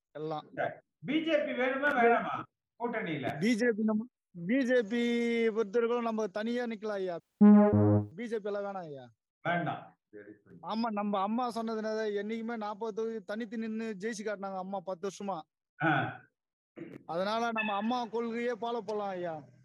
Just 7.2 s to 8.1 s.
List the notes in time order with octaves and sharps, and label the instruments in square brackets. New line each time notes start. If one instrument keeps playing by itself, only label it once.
[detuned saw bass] G#3
G#2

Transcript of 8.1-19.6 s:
பிஜேபி எல்லாம் வேணாம் ஐயா. வேண்டாம். ஆமா நம்ம அம்மா சொன்னதுனால என்னைக்குமே நாற்பது தொகுதி தனித்து நின்னு ஜெயிச்சு காட்டினாங்க அம்மா பத்து வருஷமா. அதனால நம்ம அம்மா கொள்கையே ஃபாலோ பண்ணலாம் ஐயா.